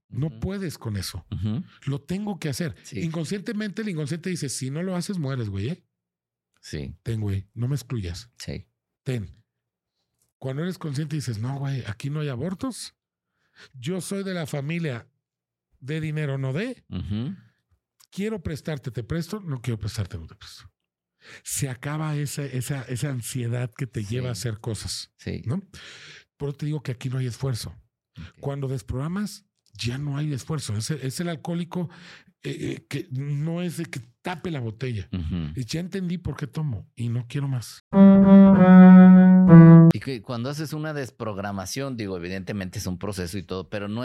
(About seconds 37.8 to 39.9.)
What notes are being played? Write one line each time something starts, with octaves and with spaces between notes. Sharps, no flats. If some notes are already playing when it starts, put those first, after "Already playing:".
G3
G3
F#3
E3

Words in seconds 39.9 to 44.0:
Y que cuando haces una desprogramación, digo, evidentemente es un proceso y todo, pero no